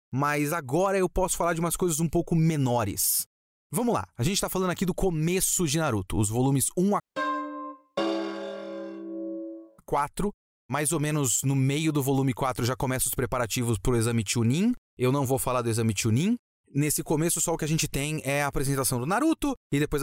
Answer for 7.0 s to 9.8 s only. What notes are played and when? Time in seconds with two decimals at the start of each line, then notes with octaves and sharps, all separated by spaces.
7.16 D4 C5
7.97 G3 E4 C#5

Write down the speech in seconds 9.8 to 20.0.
4. Mais ou menos no meio do volume 4 já começam os preparativos pro exame Chunin. Eu não vou falar do exame Chunin. Nesse começo, só o que a gente tem é a apresentação do Naruto, e depois